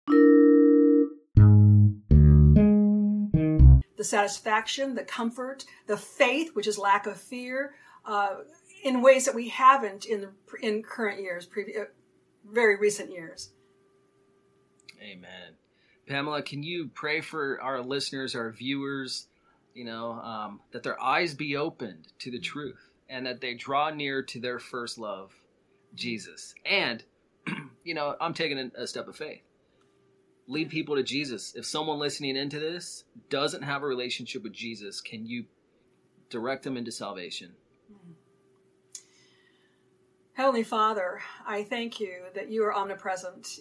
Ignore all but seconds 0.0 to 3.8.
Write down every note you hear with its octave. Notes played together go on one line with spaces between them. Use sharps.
D4 E4 A#4
G#2
D2
G#3
D#3
C2